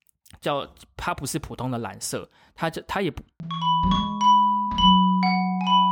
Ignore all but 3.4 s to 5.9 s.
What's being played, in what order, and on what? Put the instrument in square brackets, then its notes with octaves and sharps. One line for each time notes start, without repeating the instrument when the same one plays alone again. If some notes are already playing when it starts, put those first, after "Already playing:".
Already playing: [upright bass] E3
[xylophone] C#6
B5
[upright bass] F#3
[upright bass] G#3 [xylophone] C#6
[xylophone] B5
[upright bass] G#3
[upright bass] F#3 [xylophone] B5
[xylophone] F#5
G#5
B5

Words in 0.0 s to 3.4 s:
叫它不是普通的蓝色，它就它也不。